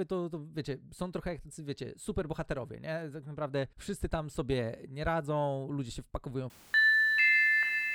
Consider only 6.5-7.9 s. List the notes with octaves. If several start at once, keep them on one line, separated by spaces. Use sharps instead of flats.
A6
C7 E7
A6